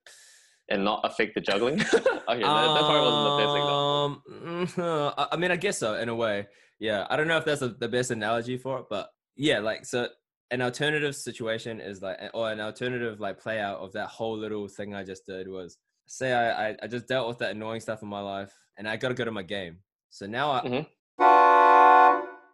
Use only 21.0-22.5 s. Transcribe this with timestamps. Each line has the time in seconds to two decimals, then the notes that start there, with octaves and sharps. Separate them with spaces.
21.20 D4 F4 F#4 B4 F#5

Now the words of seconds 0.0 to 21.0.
and not affect the juggling. okay, that, that probably wasn't the best example. Um, I I mean, I guess so in a way. Yeah, I don't know if that's a, the best analogy for it, but yeah, like so. An alternative situation is like, or an alternative like play out of that whole little thing I just did was say I I, I just dealt with that annoying stuff in my life, and I got to go to my game. So now I, Mhm.